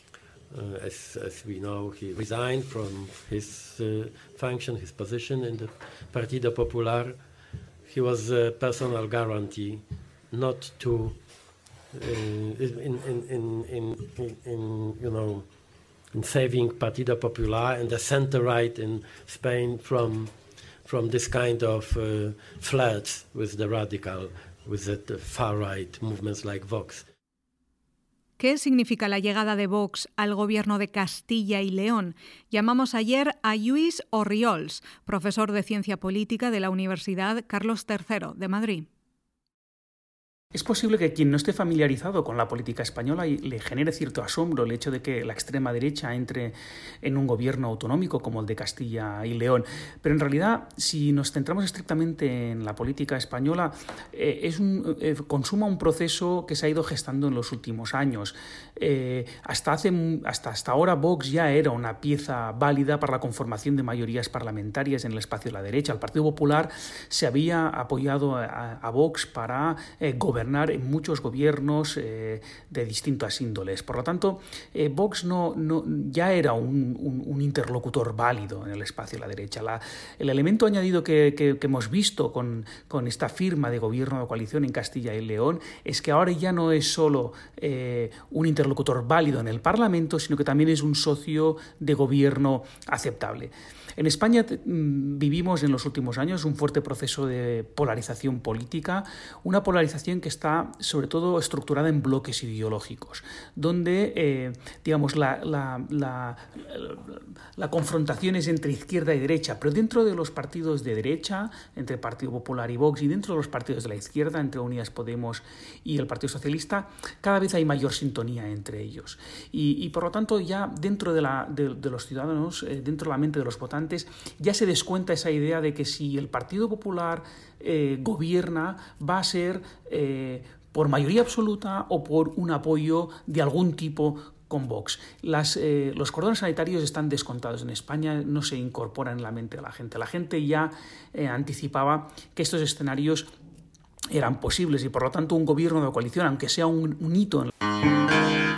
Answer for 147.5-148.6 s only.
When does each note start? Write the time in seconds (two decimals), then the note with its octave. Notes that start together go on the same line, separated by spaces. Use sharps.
147.61 G#2
147.83 D3 C4
148.08 C#2 D#3 G6